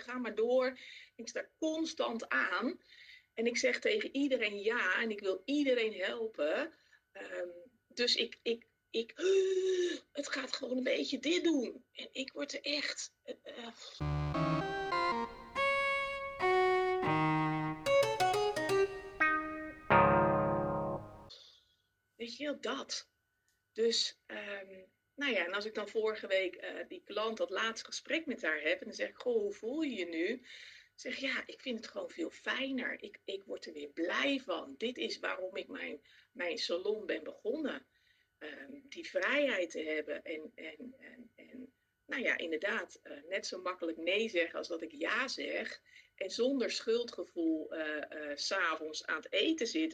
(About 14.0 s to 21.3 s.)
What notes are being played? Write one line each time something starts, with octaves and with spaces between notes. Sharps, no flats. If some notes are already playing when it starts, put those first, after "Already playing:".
D2
D#3 E3 C#4
G4
F4 C5 B5 C6
A#3
C#5
F#4
D#3
C#5
A4
F#4
G#4
D#4
G4
D#4
C#2 G#2 D#3 F3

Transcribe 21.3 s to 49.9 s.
weet je wel, dat. Dus, um, nou ja, en als ik dan vorige week uh, die klant dat laatste gesprek met haar heb, en dan zeg ik, goh, hoe voel je je nu? Zeg ja, ik vind het gewoon veel fijner. Ik, ik word er weer blij van. Dit is waarom ik mijn, mijn salon ben begonnen. Um, die vrijheid te hebben en, en, en, en nou ja, inderdaad, uh, net zo makkelijk nee zeggen als dat ik ja zeg. En zonder schuldgevoel uh, uh, s'avonds aan het eten zit